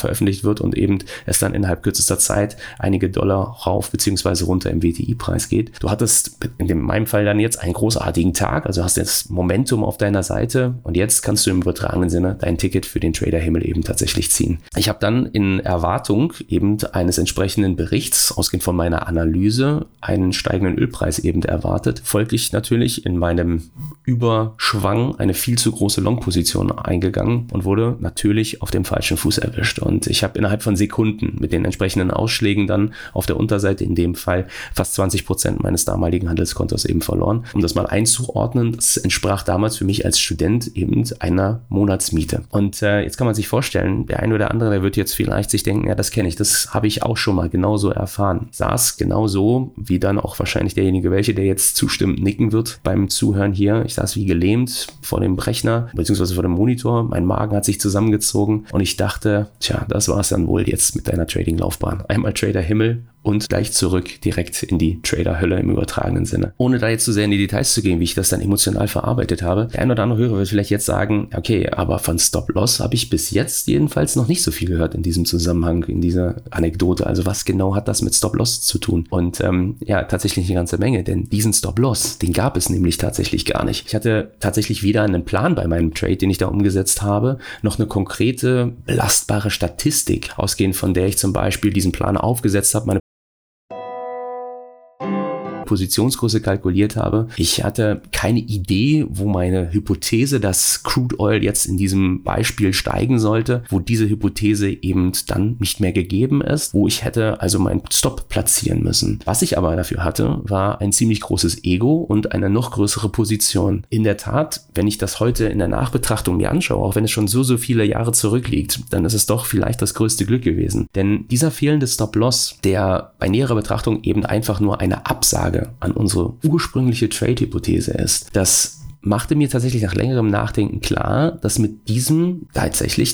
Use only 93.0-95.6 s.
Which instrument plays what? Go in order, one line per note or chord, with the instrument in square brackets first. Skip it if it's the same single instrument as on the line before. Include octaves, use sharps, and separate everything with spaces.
[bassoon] B3 [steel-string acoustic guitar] E5
[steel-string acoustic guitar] D3 E3 G3 [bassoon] C4
[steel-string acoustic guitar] E3 B3 [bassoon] G4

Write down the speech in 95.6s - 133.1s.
Positionskurse kalkuliert habe. Ich hatte keine Idee, wo meine Hypothese, dass Crude Oil jetzt in diesem Beispiel steigen sollte, wo diese Hypothese eben dann nicht mehr gegeben ist, wo ich hätte also meinen Stop platzieren müssen. Was ich aber dafür hatte, war ein ziemlich großes Ego und eine noch größere Position. In der Tat, wenn ich das heute in der Nachbetrachtung mir anschaue, auch wenn es schon so, so viele Jahre zurückliegt, dann ist es doch vielleicht das größte Glück gewesen. Denn dieser fehlende Stop-Loss, der bei näherer Betrachtung eben einfach nur eine Absage an unsere ursprüngliche Trade-Hypothese ist, dass machte mir tatsächlich nach längerem Nachdenken klar, dass mit diesem tatsächlich